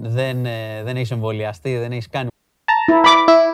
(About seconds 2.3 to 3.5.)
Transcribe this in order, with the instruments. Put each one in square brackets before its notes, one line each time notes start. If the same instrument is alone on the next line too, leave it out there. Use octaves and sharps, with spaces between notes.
[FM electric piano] A5 A#5
[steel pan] E4
B5 D6
[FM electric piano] E4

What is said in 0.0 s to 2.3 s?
δεν, ε, δεν έχεις εμβολιαστεί, δεν έχεις κάνει,